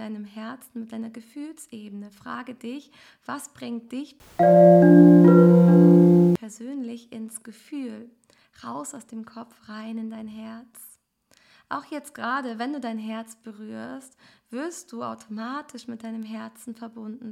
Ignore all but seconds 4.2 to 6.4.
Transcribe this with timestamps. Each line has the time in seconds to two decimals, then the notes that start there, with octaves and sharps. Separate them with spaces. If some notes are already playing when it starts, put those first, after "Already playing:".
4.39 F3 D5 F5
4.82 D4
5.24 F4 B4
5.68 D4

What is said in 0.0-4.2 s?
deinem Herzen, mit deiner Gefühlsebene. Frage dich, was bringt dich